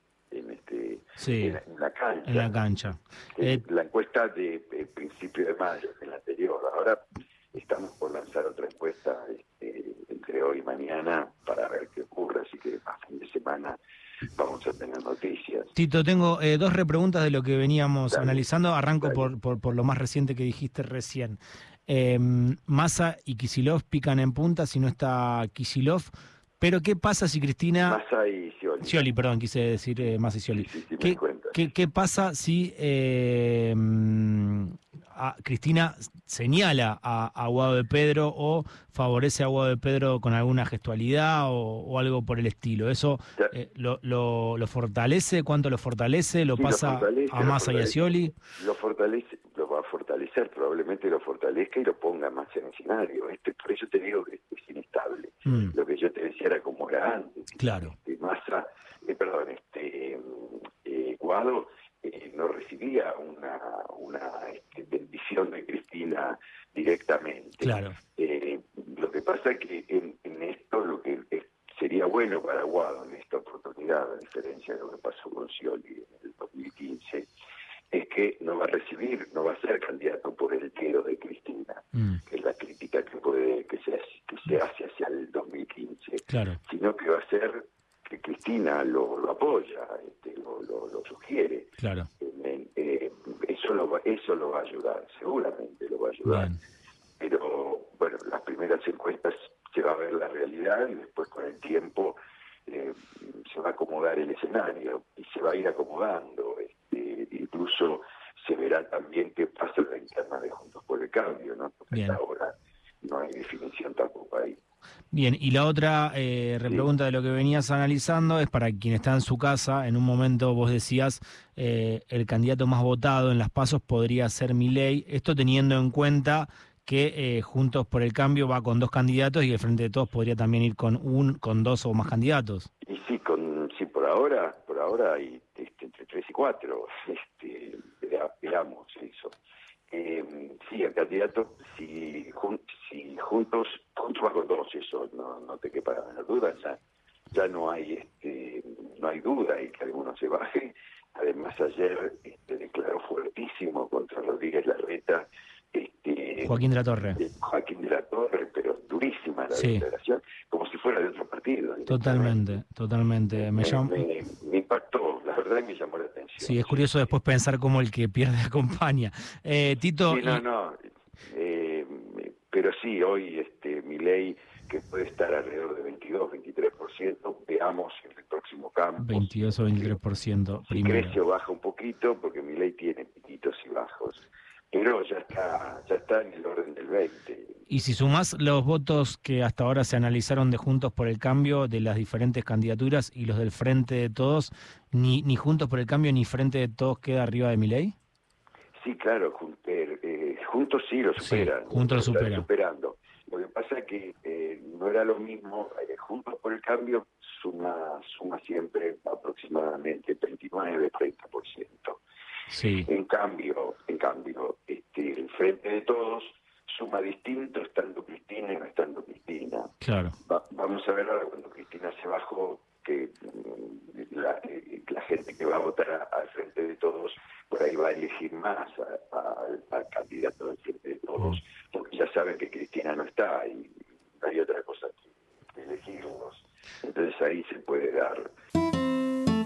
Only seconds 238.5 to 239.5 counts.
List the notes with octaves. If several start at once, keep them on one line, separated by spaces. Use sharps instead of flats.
E4
C4
A3